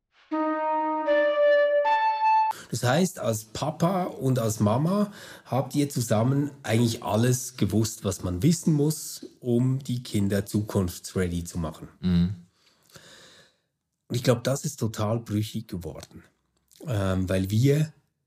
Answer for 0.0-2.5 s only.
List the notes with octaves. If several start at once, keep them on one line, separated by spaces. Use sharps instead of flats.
D#4
D5
A5